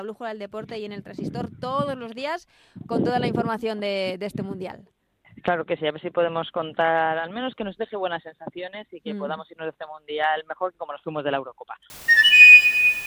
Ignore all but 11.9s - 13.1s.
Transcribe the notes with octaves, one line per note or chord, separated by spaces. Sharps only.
A#6
A6
F#7
D#7